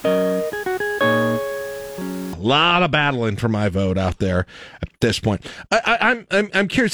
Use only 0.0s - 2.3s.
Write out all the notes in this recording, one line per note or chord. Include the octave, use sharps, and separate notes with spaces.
F#3 C#4 A#4 D#5
G#4
F#4
G#4
A#2 A#3 D#4 G#4 C#5
F#3 C#4